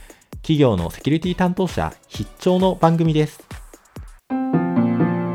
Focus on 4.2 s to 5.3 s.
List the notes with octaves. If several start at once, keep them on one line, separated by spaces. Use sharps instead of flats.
C4
F3
A#2
F3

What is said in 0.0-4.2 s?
企業のセキュリティ担当者必聴の番組です。